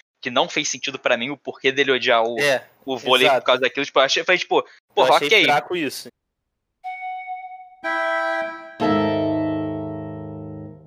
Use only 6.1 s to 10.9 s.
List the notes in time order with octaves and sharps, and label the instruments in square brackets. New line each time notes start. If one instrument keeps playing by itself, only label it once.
[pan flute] F#5
[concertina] E4 G5 [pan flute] E5
[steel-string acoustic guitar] D#2 G#2 A4 A#4 E5